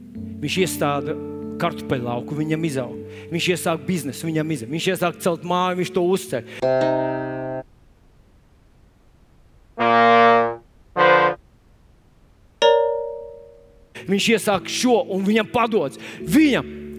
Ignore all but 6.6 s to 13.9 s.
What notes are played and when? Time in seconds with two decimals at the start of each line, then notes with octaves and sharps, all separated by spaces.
6.62 C3
6.81 D#4
9.78 A#2 A#3
10.96 D3 F3 B4 C5
12.62 A#4 C#5 D5 A#5